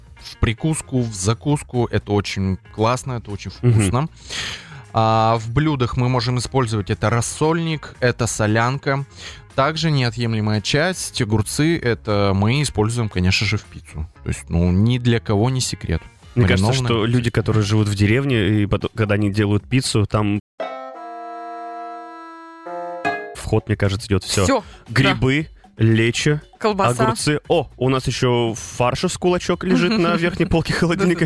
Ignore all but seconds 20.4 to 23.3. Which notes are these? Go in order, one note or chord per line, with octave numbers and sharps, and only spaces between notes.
C4 E5 F#5
A#3 E4
F3
D#3 G#4 F5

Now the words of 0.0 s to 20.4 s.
в прикуску, в закуску, это очень классно, это очень вкусно. А в блюдах мы можем использовать это рассольник, это солянка. Также неотъемлемая часть огурцы это мы используем, конечно же, в пиццу. То есть, ну, ни для кого не секрет. Мне кажется, что люди, которые живут в деревне, и потом, когда они делают пиццу, там